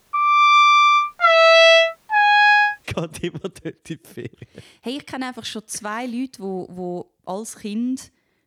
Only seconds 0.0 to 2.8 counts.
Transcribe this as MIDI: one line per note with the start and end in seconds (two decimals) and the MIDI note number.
0.16 1.04 86
1.22 1.87 76
2.12 2.71 80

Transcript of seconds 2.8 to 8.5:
geht immer dort in die Ferien. Hey, ich kenne einfach schon zwei Leute, wo, wo als Kind